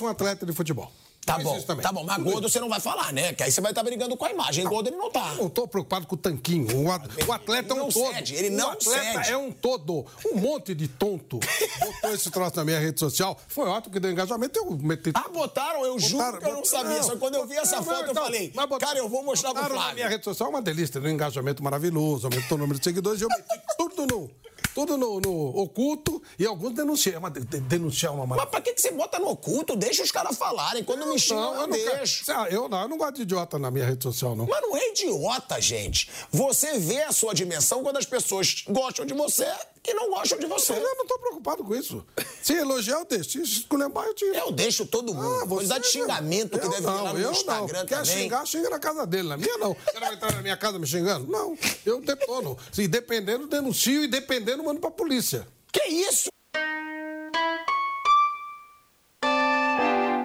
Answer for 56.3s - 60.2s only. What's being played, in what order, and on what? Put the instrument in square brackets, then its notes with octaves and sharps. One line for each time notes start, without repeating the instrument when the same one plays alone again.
[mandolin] D#4
E4
C#6
D6
[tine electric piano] C4 [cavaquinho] D5 [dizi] A5
[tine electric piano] B3 G#5 [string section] D4 F4 G4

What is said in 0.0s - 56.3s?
um atleta de futebol. Tá bom, tá bom, mas gordo você não vai falar, né? Que aí você vai estar brigando com a imagem. Gordo ele não tá. Eu não tô preocupado com o tanquinho. O, at- o atleta é um não todo. cede, ele o não atleta cede. é um todo. Um monte de tonto botou esse troço na minha rede social. Foi ótimo que deu engajamento. Eu meti. Ah, botaram, eu juro Botaram, que eu não sabia. Só quando eu vi essa Não, foto, eu falei, mas botaram- cara, eu vou mostrar pro botaram na Flávio. minha rede social uma delícia, um engajamento maravilhoso, aumentou o número de seguidores, eu meti tudo no, tudo no, no oculto e alguns denunciei. Mas de- de- denunciar uma Mas maravilha. pra que, que você bota no oculto? Deixa os caras falarem. Quando me xingam, eu, eu não quero- deixo. Ah, Eu não, eu não gosto de idiota na minha rede social, não. Mas não é idiota, gente. Você vê a sua dimensão quando as pessoas gostam de você e não gostam de você. Eu não tô preocupado com isso. Se elogiar, eu deixo. Se esculhambar, eu tiro. Eu deixo todo mundo. Ah, Quantidade de você- xingamento que eu deve ter lá não, no eu Instagram não. Quer também. xingar, xinga na casa dele. Na minha, não. Cara vai entrar na minha casa me xingando? Não. Eu detono. Se dependendo, denuncio e dependendo, mando pra polícia. Que isso?